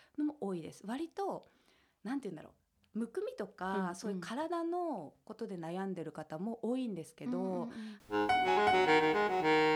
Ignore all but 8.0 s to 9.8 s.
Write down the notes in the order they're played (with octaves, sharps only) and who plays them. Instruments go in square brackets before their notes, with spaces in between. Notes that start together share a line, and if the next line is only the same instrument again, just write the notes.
[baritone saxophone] G#2
[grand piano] F#5
[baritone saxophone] F#3 [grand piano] G#5
[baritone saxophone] G#3
[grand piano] F#5
[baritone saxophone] F#3
D#3
D#3
G#3
F#3
D#3